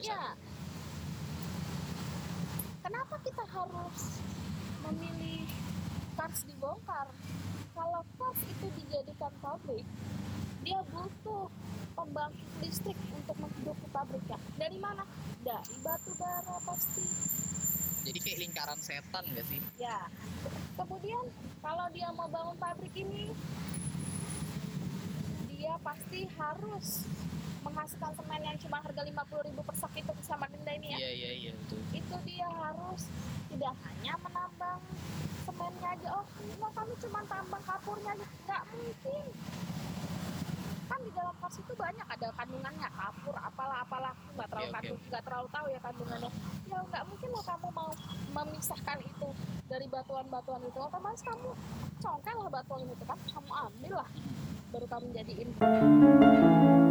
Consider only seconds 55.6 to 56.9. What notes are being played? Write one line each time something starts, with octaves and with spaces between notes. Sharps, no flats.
A3 F5
D3
C#4
A3 F5
E3
C#4